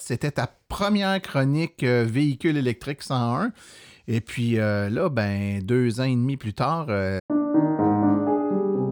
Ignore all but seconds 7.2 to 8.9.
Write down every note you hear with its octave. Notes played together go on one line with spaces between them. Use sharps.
D4
D#3
G#2
D4
G#4
G3
C3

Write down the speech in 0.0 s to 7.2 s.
C'était ta première chronique euh, véhicule électrique 101. Et puis euh, là, ben, deux ans et demi plus tard,